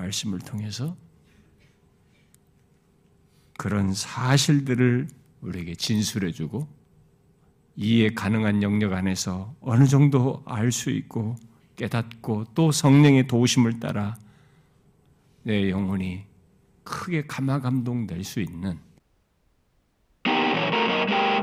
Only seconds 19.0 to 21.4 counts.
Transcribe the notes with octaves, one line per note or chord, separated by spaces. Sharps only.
A#3 B3 D#4 G4
A#2 D3 E3 F#3 C#5
A3 F#4 A#4
F#2 A#3 A#4 D#5
G#3 A#3 G4 A#4 G5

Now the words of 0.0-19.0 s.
말씀을 통해서 그런 사실들을 우리에게 진술해주고 이해 가능한 영역 안에서 어느 정도 알수 있고 깨닫고 또 성령의 도우심을 따라 내 영혼이 크게 감화 감동될 수 있는